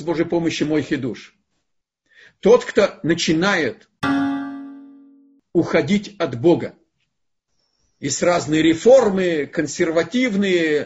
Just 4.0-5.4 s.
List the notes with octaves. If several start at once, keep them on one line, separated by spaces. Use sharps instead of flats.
A#3 C#4 D4 G4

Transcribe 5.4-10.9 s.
уходить от Бога, есть разные реформы, консервативные,